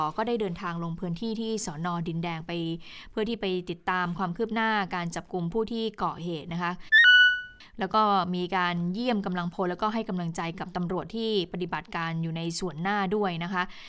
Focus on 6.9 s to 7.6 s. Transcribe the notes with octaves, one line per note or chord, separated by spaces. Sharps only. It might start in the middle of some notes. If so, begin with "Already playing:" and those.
A6
A#6
F#6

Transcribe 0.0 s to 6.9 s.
ก็ได้เดินทางลงพื้นที่ที่สอนอดินแดงไปเพื่อที่ไปติดตามความคืบหน้าการจับกลุ่มผู้ที่ก่อเหตุนะคะ